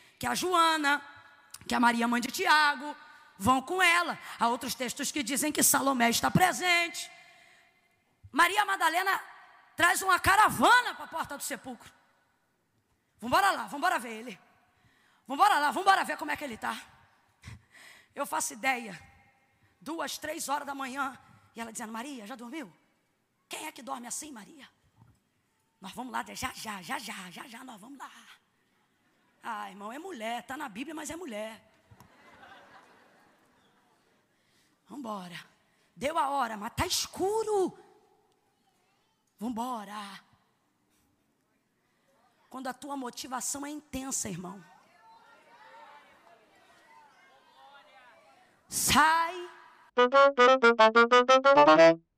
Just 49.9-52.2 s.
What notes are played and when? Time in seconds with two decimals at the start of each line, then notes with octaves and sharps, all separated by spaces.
49.98 B3
50.14 C#4
50.39 B3
50.47 C4
50.63 A#3
50.80 A3
50.96 A#3
51.12 B3
51.29 C4
51.45 C#4
51.56 D3 D4
51.67 D#3 D#4
51.77 E3 E4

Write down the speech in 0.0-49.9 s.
que a Joana, que a Maria mãe de Tiago, vão com ela. Há outros textos que dizem que Salomé está presente. Maria Madalena traz uma caravana para a porta do sepulcro. Vamos lá, vamos ver ele. Vamos lá, vamos ver como é que ele está. Eu faço ideia duas, três horas da manhã. E ela dizendo: Maria, já dormiu? Quem é que dorme assim, Maria? Nós vamos lá, já, já, já, já, já, já, nós vamos lá. Ah, irmão, é mulher, está na Bíblia, mas é mulher. Vamos embora. Deu a hora, mas está escuro. Vamos embora. Quando a tua motivação é intensa, irmão. Sai